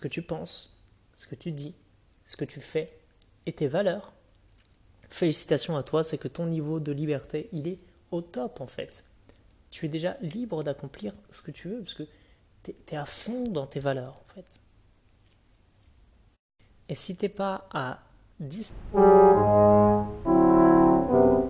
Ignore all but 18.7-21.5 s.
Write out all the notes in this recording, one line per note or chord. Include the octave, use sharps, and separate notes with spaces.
F#3 G3 G#4
G#2 G#3
D3 F#3 C4 E4
F#2 C3 B3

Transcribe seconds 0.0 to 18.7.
que tu penses, ce que tu dis, ce que tu fais et tes valeurs, félicitations à toi, c'est que ton niveau de liberté, il est au top en fait. Tu es déjà libre d'accomplir ce que tu veux parce que tu es, à fond dans tes valeurs en fait. Et si t'es pas à 10